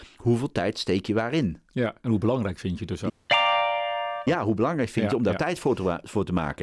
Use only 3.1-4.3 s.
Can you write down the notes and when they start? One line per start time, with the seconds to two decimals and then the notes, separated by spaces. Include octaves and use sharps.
3.31 D5 F5 G5 A#5 D6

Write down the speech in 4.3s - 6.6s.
Ja, hoe belangrijk vind je om daar ja. tijd voor te, wa- voor te maken?